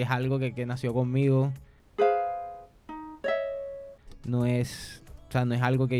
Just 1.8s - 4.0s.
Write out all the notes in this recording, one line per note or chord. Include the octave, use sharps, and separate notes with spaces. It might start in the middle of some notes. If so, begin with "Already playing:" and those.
G#4 B4 C5 F5
D#4
C#5 D#5 E5